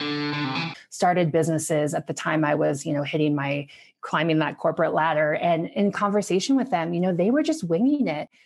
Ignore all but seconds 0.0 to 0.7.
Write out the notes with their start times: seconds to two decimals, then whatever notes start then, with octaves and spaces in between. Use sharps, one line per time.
0.01 D3
0.33 D3
0.44 C3
0.55 E3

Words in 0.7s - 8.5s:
started businesses at the time I was, you know, hitting my climbing that corporate ladder. And in conversation with them, you know, they were just winging it.